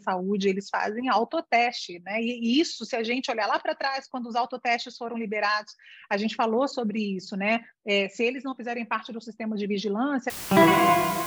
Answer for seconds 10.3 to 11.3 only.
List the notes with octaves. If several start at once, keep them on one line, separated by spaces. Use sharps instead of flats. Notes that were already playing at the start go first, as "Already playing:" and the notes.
G3
E4
E3
F#4
F4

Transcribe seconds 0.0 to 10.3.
saúde, eles fazem autoteste, né? E, isso, se a gente olhar lá para trás, quando os autotestes foram liberados, a gente falou sobre isso, né? É, se eles não fizerem parte do sistema de vigilância,